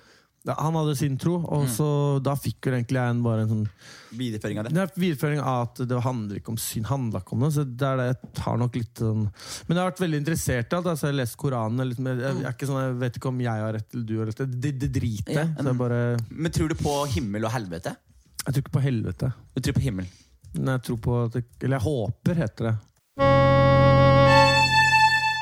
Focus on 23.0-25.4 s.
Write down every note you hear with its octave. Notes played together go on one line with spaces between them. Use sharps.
F1 C#4
A5